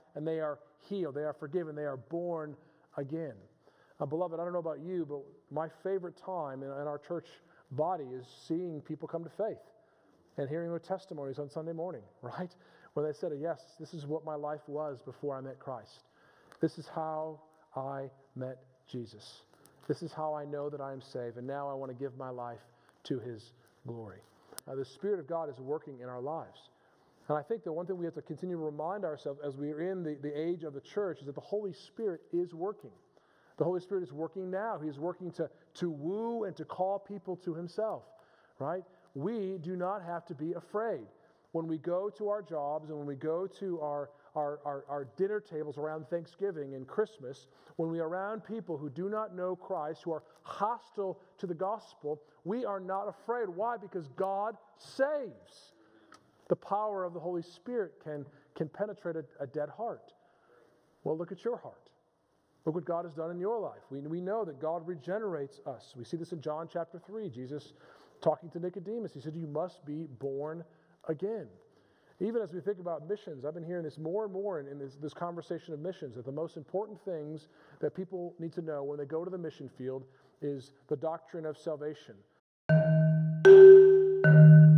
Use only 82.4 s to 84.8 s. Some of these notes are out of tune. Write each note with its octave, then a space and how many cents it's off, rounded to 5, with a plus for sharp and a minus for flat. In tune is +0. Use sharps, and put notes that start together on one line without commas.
D#3 +25
G4 -30
D#3 -5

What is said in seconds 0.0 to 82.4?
And they are healed, they are forgiven, they are born again. Uh, beloved, I don't know about you, but my favorite time in, in our church body is seeing people come to faith and hearing their testimonies on Sunday morning, right? Where they said, Yes, this is what my life was before I met Christ. This is how I met Jesus. This is how I know that I am saved, and now I want to give my life to his glory. Uh, the Spirit of God is working in our lives. And I think the one thing we have to continue to remind ourselves as we are in the, the age of the church is that the Holy Spirit is working. The Holy Spirit is working now. He's working to, to woo and to call people to Himself, right? We do not have to be afraid. When we go to our jobs and when we go to our, our, our, our dinner tables around Thanksgiving and Christmas, when we are around people who do not know Christ, who are hostile to the gospel, we are not afraid. Why? Because God saves. The power of the Holy Spirit can, can penetrate a, a dead heart. Well, look at your heart. Look what God has done in your life. We, we know that God regenerates us. We see this in John chapter 3. Jesus talking to Nicodemus, he said, You must be born again. Even as we think about missions, I've been hearing this more and more in, in this, this conversation of missions that the most important things that people need to know when they go to the mission field is the doctrine of salvation.